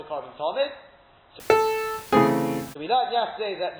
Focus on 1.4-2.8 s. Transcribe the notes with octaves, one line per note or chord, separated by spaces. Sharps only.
A4
C#3 E3 A3 C4 G#4